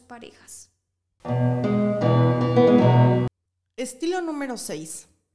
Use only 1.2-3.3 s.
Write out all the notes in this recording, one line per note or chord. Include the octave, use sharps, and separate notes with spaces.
E2 B2
G#3
E2 B2 E3
E3
B3
G#3
E2 B2 F#3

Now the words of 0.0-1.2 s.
parejas.